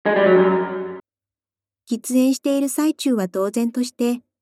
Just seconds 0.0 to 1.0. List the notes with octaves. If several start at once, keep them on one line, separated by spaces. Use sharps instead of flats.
G#3
G3
F#3
F#2